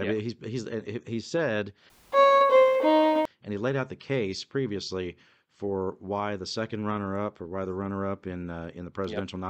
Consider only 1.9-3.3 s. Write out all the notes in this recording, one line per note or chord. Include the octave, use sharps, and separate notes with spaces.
C#5
C5
D#4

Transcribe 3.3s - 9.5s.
and he laid out the case previously for why the second runner-up or why the runner-up in uh, in the presidential yep.